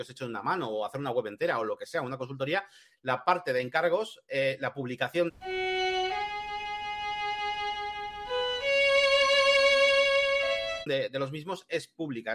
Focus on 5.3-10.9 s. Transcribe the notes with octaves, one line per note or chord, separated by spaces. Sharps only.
F#4
G#4
B4
C#5
E5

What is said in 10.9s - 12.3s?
de, de, los mismos es pública,